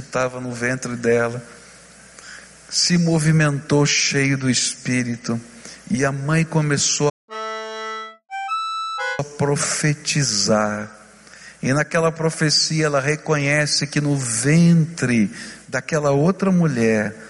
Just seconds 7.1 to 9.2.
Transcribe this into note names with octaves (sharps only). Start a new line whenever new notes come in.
A3 E5
G5
E6
B4 C5 G#5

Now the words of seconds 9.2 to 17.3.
a profetizar. E naquela profecia ela reconhece que no ventre daquela outra mulher